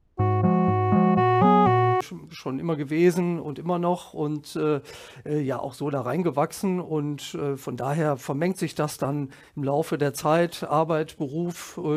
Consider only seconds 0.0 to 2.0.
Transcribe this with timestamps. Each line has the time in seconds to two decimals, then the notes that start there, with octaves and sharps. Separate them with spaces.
0.18 G#2 F#4
0.43 F3 G#3 F#4
0.68 G#2
0.92 F3 G#3
1.16 A#2 F#4
1.41 F#3 B3 G#4
1.66 A#2 F#4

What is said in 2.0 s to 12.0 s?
schon immer gewesen und immer noch und äh, äh, ja auch so da reingewachsen und äh, von daher vermengt sich das dann im Laufe der Zeit, Arbeit, Beruf,